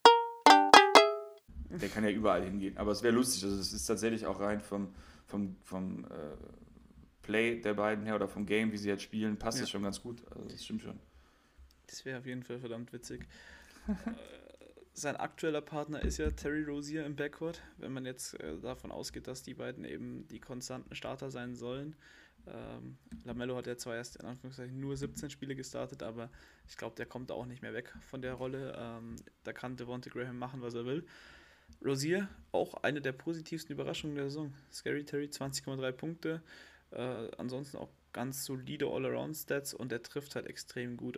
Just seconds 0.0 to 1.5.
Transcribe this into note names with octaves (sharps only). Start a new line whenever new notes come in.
A#4
D4 G4
G4 G#4
G#4 E5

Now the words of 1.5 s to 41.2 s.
der kann ja überall hingehen. Aber es wäre lustig, also es ist tatsächlich auch rein vom, vom, vom äh, Play der beiden her oder vom Game, wie sie jetzt spielen, passt ja. das schon ganz gut. Also das stimmt schon. Das wäre auf jeden Fall verdammt witzig. äh, sein aktueller Partner ist ja Terry Rozier im Backcourt, wenn man jetzt äh, davon ausgeht, dass die beiden eben die konstanten Starter sein sollen. Ähm, Lamello hat ja zwar erst in Anführungszeichen nur 17 Spiele gestartet, aber ich glaube, der kommt auch nicht mehr weg von der Rolle. Ähm, da kann Devontae Graham machen, was er will. Rosier, auch eine der positivsten Überraschungen der Saison. Scary Terry, 20,3 Punkte. Äh, ansonsten auch ganz solide All-Around-Stats und er trifft halt extrem gut.